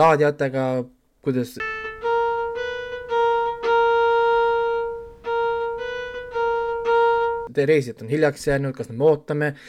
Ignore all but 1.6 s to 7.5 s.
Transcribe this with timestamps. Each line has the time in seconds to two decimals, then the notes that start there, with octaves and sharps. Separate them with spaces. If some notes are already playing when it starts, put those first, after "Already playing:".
Already playing: A4
2.02 A#4
2.55 B4
3.09 A#4
3.63 A#4
5.24 A#4
5.78 B4
6.31 A#4
6.84 A#4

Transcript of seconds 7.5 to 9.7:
te- reisijad on hiljaks jäänud, kas me ootame,